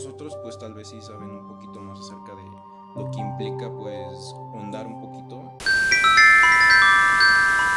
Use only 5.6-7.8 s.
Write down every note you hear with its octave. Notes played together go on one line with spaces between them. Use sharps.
G6
B6 D7
E6
A6 C7
B5 C7
B6
A6
G6 B6
D6
G6
B5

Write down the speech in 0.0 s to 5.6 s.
otros pues tal vez sí saben un poquito más acerca de lo que implica pues ahondar un poquito